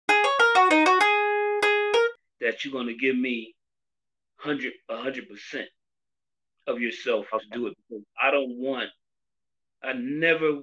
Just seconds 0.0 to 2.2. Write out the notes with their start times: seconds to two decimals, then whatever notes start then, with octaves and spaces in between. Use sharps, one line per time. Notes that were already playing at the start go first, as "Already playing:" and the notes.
0.09 G#4
0.24 C#5
0.39 A#4
0.55 F#4
0.71 D#4
0.86 F#4
1.01 G#4
1.63 G#4
1.94 A#4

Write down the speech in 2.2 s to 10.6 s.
that you're going to give me hundred a hundred percent of yourself okay. to do it because I don't want I never